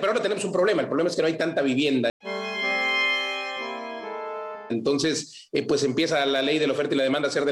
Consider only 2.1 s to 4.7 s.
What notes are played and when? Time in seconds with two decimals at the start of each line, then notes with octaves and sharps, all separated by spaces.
2.24 G3 A3 G#5 C6
2.62 C4 G4 D5
3.60 A#3 E4
4.02 G#3 A4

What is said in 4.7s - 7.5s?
Entonces, eh, pues empieza la ley de la oferta y la demanda a ser de